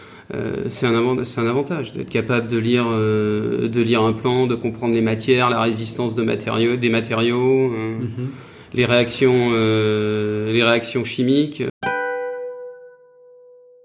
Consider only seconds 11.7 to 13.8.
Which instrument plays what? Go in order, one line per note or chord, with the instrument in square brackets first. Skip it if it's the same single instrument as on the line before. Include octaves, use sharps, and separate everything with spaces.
[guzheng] B4 G5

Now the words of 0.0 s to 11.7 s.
euh, c'est un, avant- c'est un avantage d'être capable de lire, euh, de lire un plan, de comprendre les matières, la résistance de matériaux, des matériaux. euh, Mhm. les réactions, euh, les réactions chimiques,